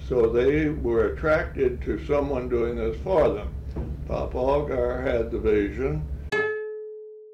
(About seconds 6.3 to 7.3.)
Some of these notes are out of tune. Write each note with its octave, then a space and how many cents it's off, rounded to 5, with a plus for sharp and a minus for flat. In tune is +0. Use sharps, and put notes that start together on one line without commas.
A4 -40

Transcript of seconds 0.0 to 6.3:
So they were attracted to someone doing this for them. Papa Allgaier had the vision